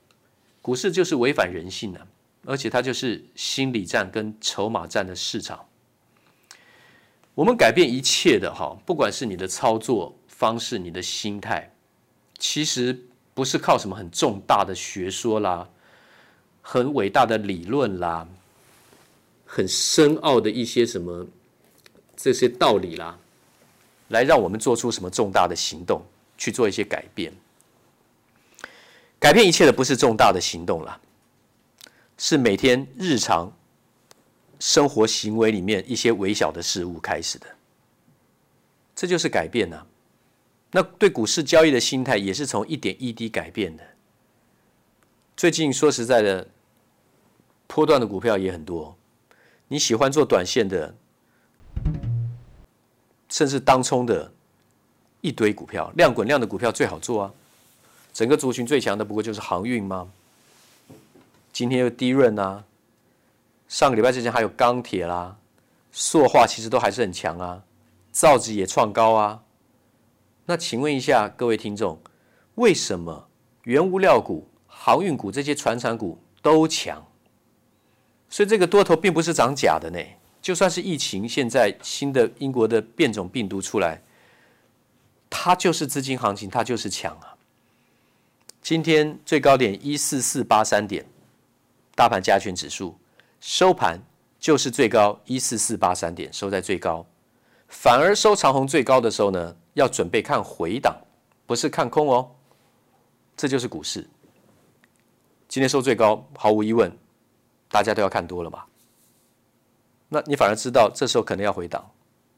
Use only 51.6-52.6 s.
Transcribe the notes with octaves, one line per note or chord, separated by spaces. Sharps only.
C3
D3
C#3
A#2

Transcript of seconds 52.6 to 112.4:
甚至当冲的一堆股票，量滚量的股票最好做啊。整个族群最强的不过就是航运吗？今天又低润啊，上个礼拜之前还有钢铁啦。塑化其实都还是很强啊，造纸也创高啊。那请问一下各位听众，为什么原物料股、航运股这些传产股都强？所以这个多头并不是涨假的呢。就算是疫情，现在新的英国的变种病毒出来，它就是资金行情，它就是强啊。今天最高点一四四八三点，大盘加权指数收盘。就是最高一四四八三点收在最高，反而收长红最高的时候呢，要准备看回档，不是看空哦。这就是股市。今天收最高，毫无疑问，大家都要看多了嘛。那你反而知道这时候可能要回档。